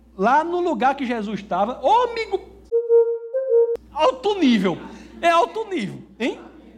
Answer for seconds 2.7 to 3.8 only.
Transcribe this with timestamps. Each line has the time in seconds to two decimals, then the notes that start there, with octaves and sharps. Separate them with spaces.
2.71 A#4
2.87 A#4
3.33 C5
3.49 A#4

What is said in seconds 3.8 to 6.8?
Alto nível. É alto nível, hein?